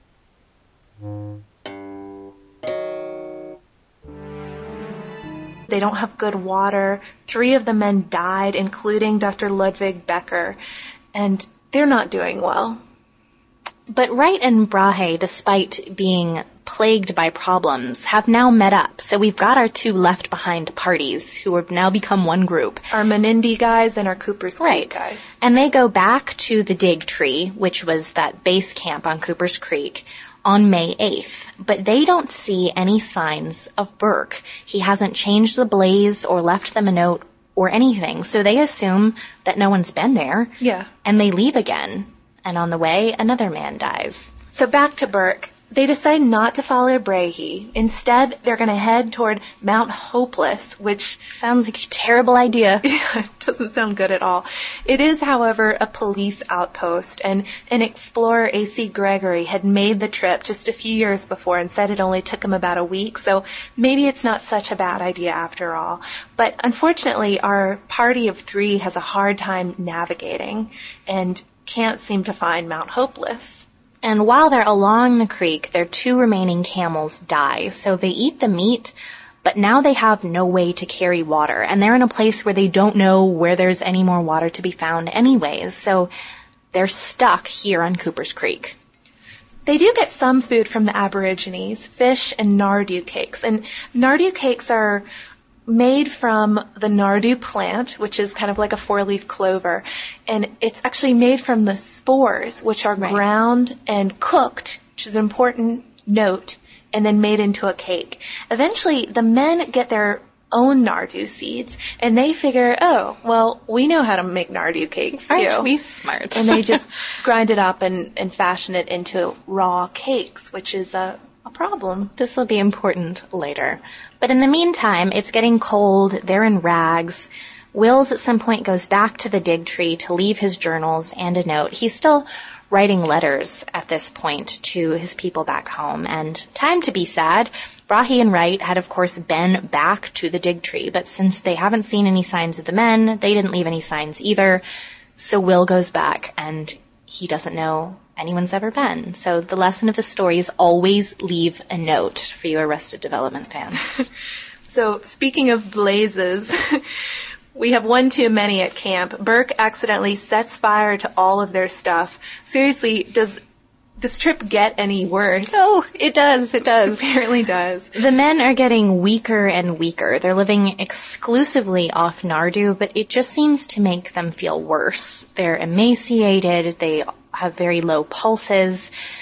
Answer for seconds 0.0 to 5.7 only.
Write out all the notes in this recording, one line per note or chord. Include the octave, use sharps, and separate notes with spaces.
G#2
G2
D#3 F#3
D2 D3 G3 D4 A4
D#3 G#3 A3
F#3 A5 B5
F#1 D3 F3 D#4 D#7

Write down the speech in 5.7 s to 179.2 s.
They don't have good water. Three of the men died, including Dr. Ludwig Becker. And they're not doing well. But Wright and Brahe, despite being plagued by problems, have now met up. So we've got our two left behind parties who have now become one group. Our Menindee guys and our Cooper's Creek Right. guys. And they go back to the dig tree, which was that base camp on Cooper's Creek, on May 8th. But they don't see any signs of Burke. He hasn't changed the blaze or left them a note or anything. So they assume that no one's been there. Yeah. And they leave again. And on the way, another man dies. So back to Burke. They decide not to follow Brahe. Instead, they're going to head toward Mount Hopeless, which Sounds like a terrible idea. It doesn't sound good at all. It is, however, a police outpost, and an explorer, A.C. Gregory, had made the trip just a few years before and said it only took him about a week, so maybe it's not such a bad idea after all. But unfortunately, our party of three has a hard time navigating and can't seem to find Mount Hopeless. And while they're along the creek, their two remaining camels die. So they eat the meat, but now they have no way to carry water. And they're in a place where they don't know where there's any more water to be found anyways. So they're stuck here on Cooper's Creek. They do get some food from the Aborigines, fish and Nardoo cakes. And Nardoo cakes are made from the Nardoo plant, which is kind of like a four-leaf clover. And it's actually made from the spores, which are Right. ground and cooked, which is an important note, and then made into a cake. Eventually, the men get their own Nardoo seeds, and they figure, oh, well, we know how to make Nardoo cakes too Aren't we smart? and they just grind it up and, and fashion it into raw cakes, which is a, a problem. This will be important later. But in the meantime, it's getting cold, they're in rags. Wills at some point goes back to the dig tree to leave his journals and a note. He's still writing letters at this point to his people back home. And time to be sad. Brahe and Wright had of course been back to the dig tree, but since they haven't seen any signs of the men, they didn't leave any signs either. So Will goes back and he doesn't know anyone's ever been. So the lesson of the story is always leave a note for you Arrested Development fans. so speaking of blazes, we have one too many at camp. Burke accidentally sets fire to all of their stuff. Seriously, does this trip get any worse? Oh, it does. It does. It apparently does. The men are getting weaker and weaker. They're living exclusively off Nardoo, but it just seems to make them feel worse. They're emaciated. They have very low pulses.